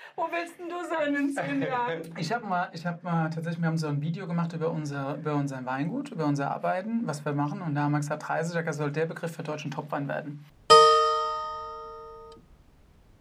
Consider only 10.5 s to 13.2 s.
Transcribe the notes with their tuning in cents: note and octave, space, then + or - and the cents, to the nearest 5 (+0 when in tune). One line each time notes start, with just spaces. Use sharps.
A#4 -45 D#5 +0